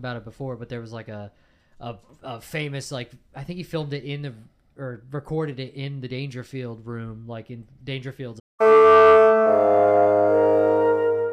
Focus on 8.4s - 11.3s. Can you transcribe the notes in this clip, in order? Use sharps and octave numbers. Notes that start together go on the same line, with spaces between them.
A3 D6
G#2 F5
A#4